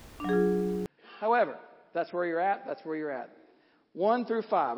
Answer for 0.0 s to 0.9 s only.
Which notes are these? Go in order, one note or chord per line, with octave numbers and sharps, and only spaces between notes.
F#3 D4 F4 G#4